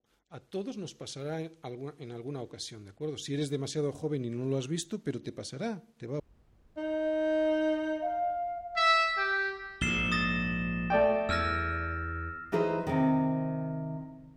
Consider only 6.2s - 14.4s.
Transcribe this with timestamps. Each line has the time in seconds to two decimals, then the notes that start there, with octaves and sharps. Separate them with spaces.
6.77 D#4
8.02 F5
8.76 E5
9.18 G4
9.81 A#1 G#2 C7 E7 G7
10.12 D#6 A6 A#6
10.90 A3 D5 G5
11.29 E2 E6 F6 A#6
12.52 E3 D#4 G#4 B4 C5
12.87 C3 D#3